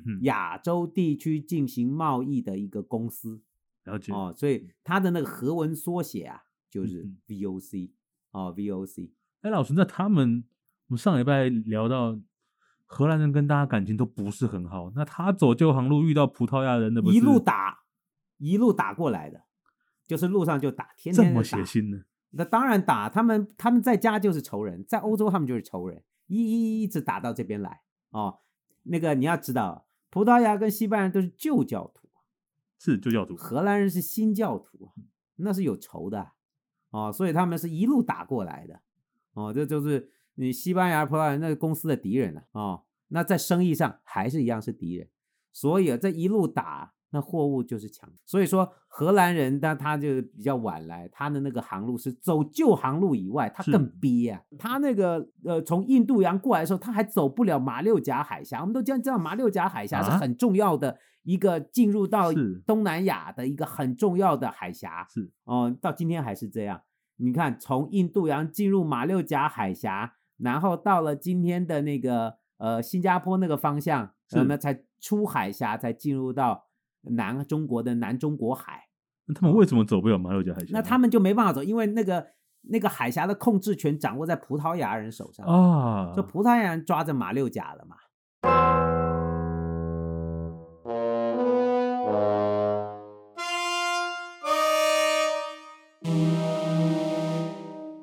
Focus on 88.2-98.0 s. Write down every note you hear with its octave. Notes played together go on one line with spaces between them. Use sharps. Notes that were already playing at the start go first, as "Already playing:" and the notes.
E2 C5 E6
A#2
B3
G#2
F4 F5
D#4 D5 D#6
E3 G3 D#4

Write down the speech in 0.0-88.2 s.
亚洲地区进行贸易的一个公司，了解哦，所以它的那个合文缩写啊，就是 VOC 哦，VOC。哎，老师，那他们我们上礼拜聊到荷兰人跟大家感情都不是很好，那他走旧航路遇到葡萄牙人的，一路打一路打过来的，就是路上就打，天天打，这么血腥呢？那当然打，他们他们在家就是仇人，在欧洲他们就是仇人，一一一直打到这边来哦。那个你要知道，葡萄牙跟西班牙都是旧教徒，是旧教徒，荷兰人是新教徒，那是有仇的哦，所以他们是一路打过来的哦，这就是你西班牙、葡萄牙那个公司的敌人了哦。那在生意上还是一样是敌人，所以啊，这一路打。那货物就是强，所以说荷兰人，但他就比较晚来，他的那个航路是走旧航路以外，他更憋啊。他那个呃，从印度洋过来的时候，他还走不了马六甲海峡。我们都知道，马六甲海峡是很重要的一个进入到东南亚的一个很重要的海峡。是哦，到今天还是这样。你看，从印度洋进入马六甲海峡，然后到了今天的那个呃新加坡那个方向，那么才出海峡，才进入到。南中国的南中国海，那他们为什么走不了马六甲海峡？那他们就没办法走，因为那个那个海峡的控制权掌握在葡萄牙人手上啊，就葡萄牙人抓着马六甲了嘛，